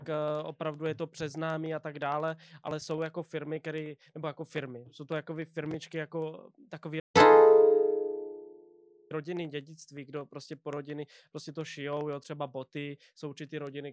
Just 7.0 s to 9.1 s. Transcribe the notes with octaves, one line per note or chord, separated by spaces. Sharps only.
D#4 F4 G#4 A4 B4